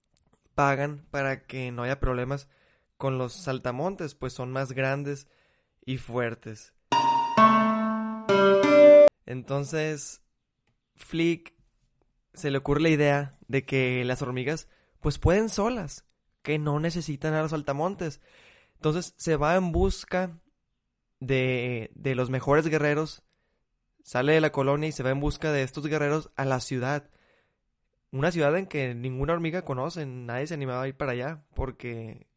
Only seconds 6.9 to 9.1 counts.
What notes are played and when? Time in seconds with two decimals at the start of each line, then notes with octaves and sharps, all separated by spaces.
6.92 A#5
7.37 A3
8.29 G3
8.63 D4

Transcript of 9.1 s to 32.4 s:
Entonces, Flick se le ocurre la idea de que las hormigas pues pueden solas, que no necesitan a los saltamontes. Entonces se va en busca de, de los mejores guerreros, sale de la colonia y se va en busca de estos guerreros a la ciudad. Una ciudad en que ninguna hormiga conoce, nadie se animaba a ir para allá, porque